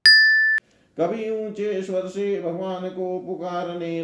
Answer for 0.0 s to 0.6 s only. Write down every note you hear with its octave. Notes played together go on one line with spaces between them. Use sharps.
A6